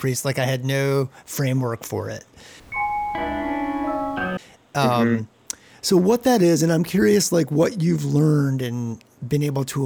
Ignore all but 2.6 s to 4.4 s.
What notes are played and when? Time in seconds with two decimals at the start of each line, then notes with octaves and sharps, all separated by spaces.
2.72 G#5 C6 C#7
3.15 C#2 D4 E4
3.40 C#4
3.83 D#5 E6
4.17 F#3 B3 G6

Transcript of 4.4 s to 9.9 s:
Um, mm-hmm. So what that is, and I'm curious, like what you've learned and been able to